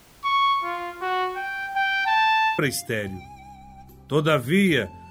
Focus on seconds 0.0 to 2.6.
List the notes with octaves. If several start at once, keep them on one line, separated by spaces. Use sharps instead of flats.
C#6
F4
F#4
G5
G5
A5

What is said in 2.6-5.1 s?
era estéril. Todavia,